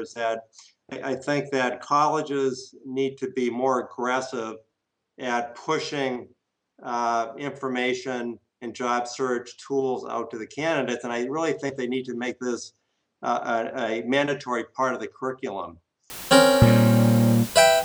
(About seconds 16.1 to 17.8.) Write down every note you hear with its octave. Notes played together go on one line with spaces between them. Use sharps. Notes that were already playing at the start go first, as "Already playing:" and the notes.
C4 C#4 A#4
A#2 G3
B4 E5 G5